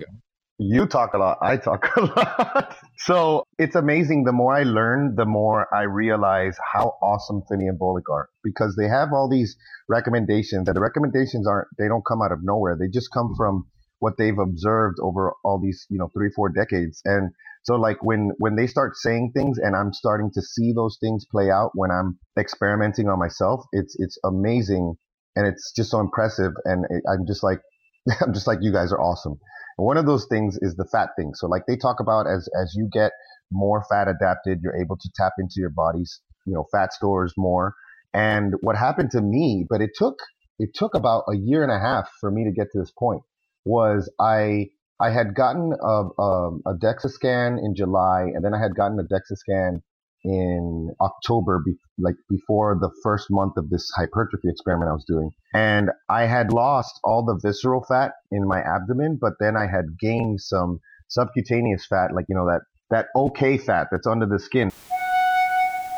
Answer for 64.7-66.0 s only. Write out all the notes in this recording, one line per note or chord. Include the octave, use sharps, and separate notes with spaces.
F#5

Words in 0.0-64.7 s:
go. You talk a lot. I talk a lot. so it's amazing. The more I learn, the more I realize how awesome Phinney and Volek are because they have all these recommendations and the recommendations aren't, they don't come out of nowhere. They just come mm-hmm. from what they've observed over all these, you know, three, four decades. And so like when, when they start saying things and I'm starting to see those things play out when I'm experimenting on myself, it's, it's amazing. And it's just so impressive. And it, I'm just like, I'm just like, you guys are awesome. And one of those things is the fat thing. So like they talk about as, as you get more fat adapted, you're able to tap into your body's, you know, fat stores more. And what happened to me, but it took, it took about a year and a half for me to get to this point was I I had gotten a, a, a DEXA scan in July, and then I had gotten a DEXA scan in October, be, like before the first month of this hypertrophy experiment I was doing. And I had lost all the visceral fat in my abdomen, but then I had gained some subcutaneous fat, like, you know, that, that okay fat that's under the skin